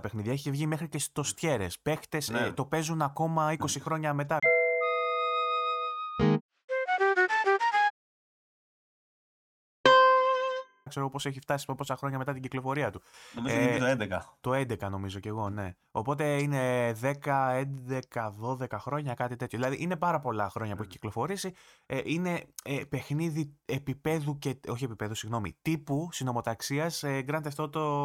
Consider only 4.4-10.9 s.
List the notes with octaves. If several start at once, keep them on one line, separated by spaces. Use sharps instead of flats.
B4 E5 C7
D#6
D#3 G#3 A#3
C5
F#5
G4
F#4
A5
G4
A#5
G#5
C5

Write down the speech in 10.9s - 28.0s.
Ξέρω πώς έχει φτάσει πόσα χρόνια μετά την κυκλοφορία του. Νομίζω ε, είναι το 11. Το 11 νομίζω κι εγώ, ναι. Οπότε είναι 10, 11-12 χρόνια, κάτι τέτοιο. Δηλαδή είναι πάρα πολλά χρόνια που έχει κυκλοφορήσει. Ε, είναι ε, παιχνίδι επίπεδου και. Όχι επίπεδου, συγγνώμη. Τύπου συνομοταξίας ε, Grand Theft Auto